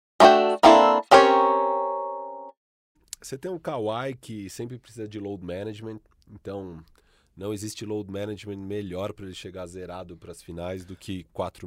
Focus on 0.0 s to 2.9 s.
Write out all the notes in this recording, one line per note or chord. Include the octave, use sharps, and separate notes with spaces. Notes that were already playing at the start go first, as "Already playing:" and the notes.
G#3 A3 D4 F#4 G5
A#3 C4 D4 E4 A4
C4 C#4 G4 A#4 C#5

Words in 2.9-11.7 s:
você tem um Kawhi que sempre precisa de load management, então não existe load management melhor para ele chegar zerado para as finais do que quatro